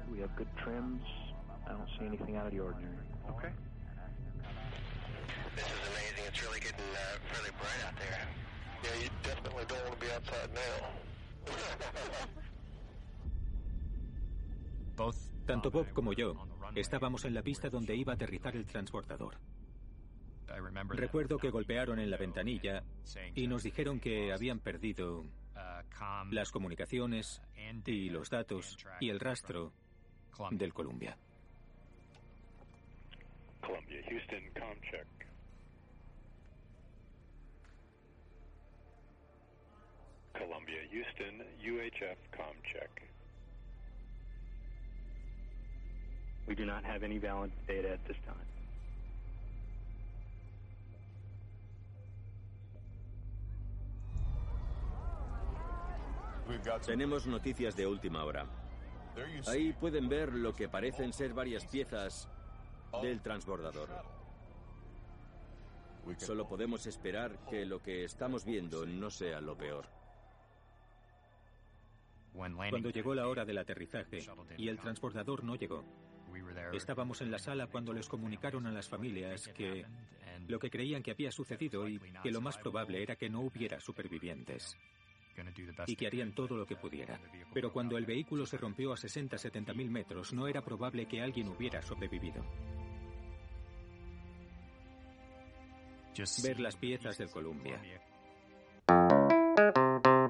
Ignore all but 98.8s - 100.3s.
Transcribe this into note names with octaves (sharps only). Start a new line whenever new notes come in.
F2
C#2
E4
G#3
C3
C3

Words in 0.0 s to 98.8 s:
We have good trims. I don't see anything out of the ordinary. Okay. This is amazing. It's really getting uh, fairly bright out there. Yeah, you definitely don't want to be outside now. Tanto Bob como yo estábamos en la pista donde iba a aterrizar el transbordador. Recuerdo que golpearon en la ventanilla y nos dijeron que habían perdido las comunicaciones y los datos y el rastro del Columbia. Columbia, Houston, com check. Columbia, Houston, UHF com check. We do not have any valid data at this time. Tenemos noticias de última hora. Ahí pueden ver lo que parecen ser varias piezas del transbordador. Solo podemos esperar que lo que estamos viendo no sea lo peor. Cuando llegó la hora del aterrizaje y el transbordador no llegó, estábamos en la sala cuando les comunicaron a las familias que lo que creían que había sucedido y que lo más probable era que no hubiera supervivientes y que harían todo lo que pudieran. Pero cuando el vehículo se rompió a 60-70 mil metros, no era probable que alguien hubiera sobrevivido. Ver las piezas del Columbia.